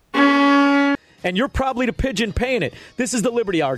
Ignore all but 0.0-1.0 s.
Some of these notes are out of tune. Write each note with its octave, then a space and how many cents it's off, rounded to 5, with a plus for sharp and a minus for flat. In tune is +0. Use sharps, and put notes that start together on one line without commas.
C#4 +25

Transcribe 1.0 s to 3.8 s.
and you're probably the pigeon paying it. This is the Liberty Hour.